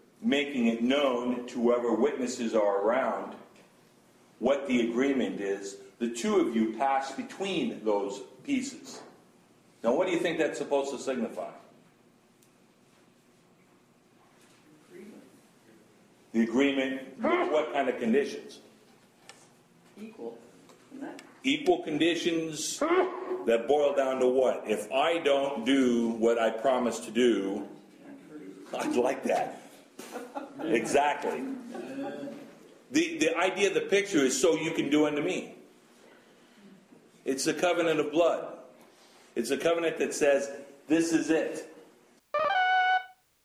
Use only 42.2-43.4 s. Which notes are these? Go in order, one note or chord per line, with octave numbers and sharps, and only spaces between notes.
D5
D#5
D5
G5
F#5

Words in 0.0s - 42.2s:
making it known to whoever witnesses are around what the agreement is, the two of you pass between those pieces. Now, what do you think that's supposed to signify? The agreement. The agreement with what kind of conditions? Equal. Equal conditions that boil down to what? If I don't do what I promise to do, I'd like that. Exactly. The, the idea of the picture is so you can do unto me. It's a covenant of blood. It's a covenant that says, this is it.